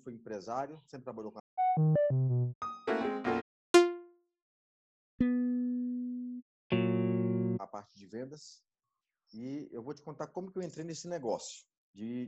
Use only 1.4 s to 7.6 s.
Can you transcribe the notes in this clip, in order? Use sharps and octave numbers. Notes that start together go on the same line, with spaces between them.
F#5
D#3
D5
C3
B2
D#6
A3 A#3 C#4 E4 F#4 A#4
G#3 C4
B1 F#2 A#3 F4 A4
F4
B3
A#2 F#3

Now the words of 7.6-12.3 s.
a parte de vendas. E eu vou te contar como que eu entrei nesse negócio de,